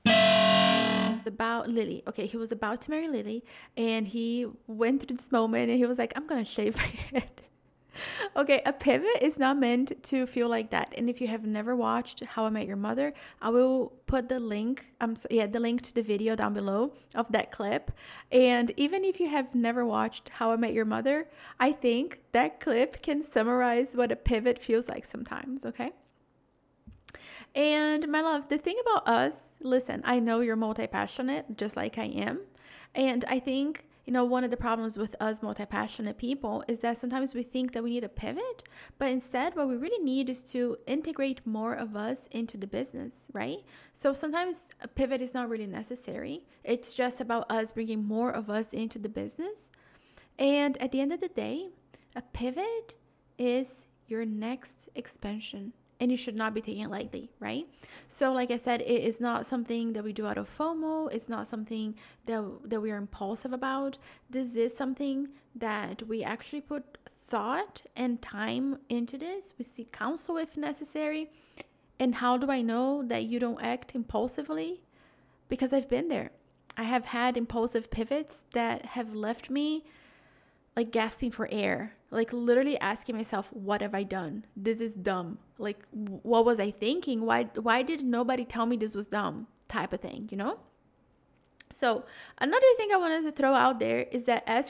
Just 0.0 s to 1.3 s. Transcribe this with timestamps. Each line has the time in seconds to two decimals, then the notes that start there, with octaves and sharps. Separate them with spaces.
0.06 A#3 E5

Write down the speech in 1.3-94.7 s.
about Lily. Okay, he was about to marry Lily, and he went through this moment, and he was like, "I'm gonna shave my head." okay, a pivot is not meant to feel like that. And if you have never watched How I Met Your Mother, I will put the link. Um, so, yeah, the link to the video down below of that clip. And even if you have never watched How I Met Your Mother, I think that clip can summarize what a pivot feels like sometimes. Okay. And my love, the thing about us, listen, I know you're multi passionate, just like I am. And I think, you know, one of the problems with us multi passionate people is that sometimes we think that we need a pivot, but instead, what we really need is to integrate more of us into the business, right? So sometimes a pivot is not really necessary. It's just about us bringing more of us into the business. And at the end of the day, a pivot is your next expansion and you should not be taking it lightly, right? So, like I said, it is not something that we do out of FOMO. It's not something that that we are impulsive about. This is something that we actually put thought and time into this. We seek counsel if necessary. And how do I know that you don't act impulsively? Because I've been there. I have had impulsive pivots that have left me like gasping for air, like literally asking myself, what have I done? This is dumb. Like what was I thinking? Why why did nobody tell me this was dumb? type of thing, you know? So, another thing I wanted to throw out there is that as